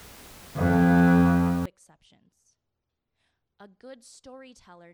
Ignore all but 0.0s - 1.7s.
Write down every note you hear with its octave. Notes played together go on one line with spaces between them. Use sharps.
F2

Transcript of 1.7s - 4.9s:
exceptions. A good storyteller